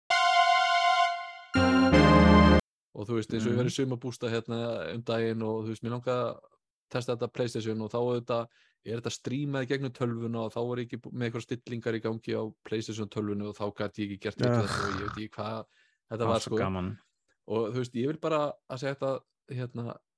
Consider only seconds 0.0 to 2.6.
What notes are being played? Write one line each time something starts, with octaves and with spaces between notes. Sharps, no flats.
F5 F#5 C6
F#2 C4 F6
D#2 F3 G#3 D4 C5 C6